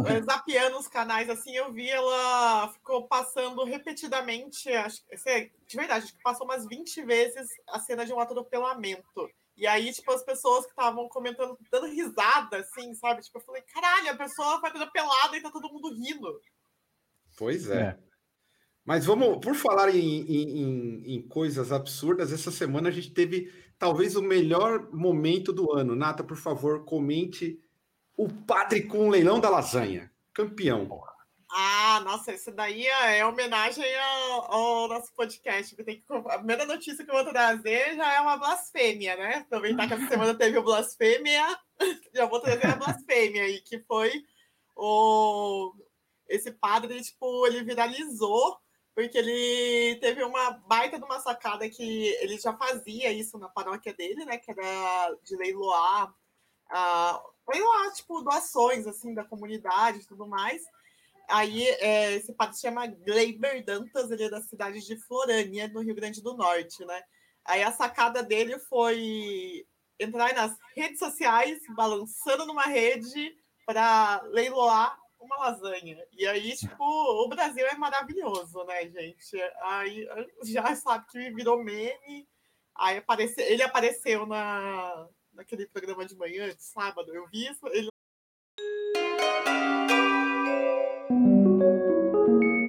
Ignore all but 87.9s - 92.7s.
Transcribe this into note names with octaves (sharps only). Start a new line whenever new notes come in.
G#4
F4
D#5 F#5
C#4 G4 F5 G5 B5
G4 B4 D6
C5 C#5 E5
B3
G3
F#4
C#5
E4
G#4
A#3
C#7